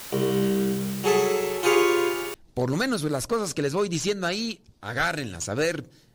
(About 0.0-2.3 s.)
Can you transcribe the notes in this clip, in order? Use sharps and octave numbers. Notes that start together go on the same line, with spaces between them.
C2
F#3 G#4 A4 E5
F4 G4 G#4 B4 C#5 F5